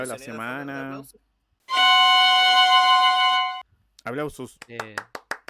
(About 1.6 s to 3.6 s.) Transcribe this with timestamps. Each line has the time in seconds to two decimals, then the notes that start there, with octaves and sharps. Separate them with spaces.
1.71 F#5 C6